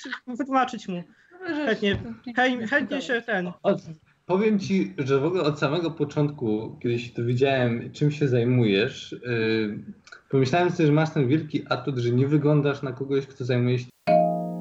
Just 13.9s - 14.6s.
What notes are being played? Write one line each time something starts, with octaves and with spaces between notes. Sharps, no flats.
F3 A#3 D#4 G#4 D#5 F5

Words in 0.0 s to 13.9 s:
wytłumaczyć mu. Chętnie, chętnie, chętnie się ten, od... powiem ci, że w ogóle od samego początku, kiedy się dowiedziałem, czym się zajmujesz, yy, pomyślałem sobie, że masz ten wielki atut, że nie wyglądasz na kogoś, kto zajmuje się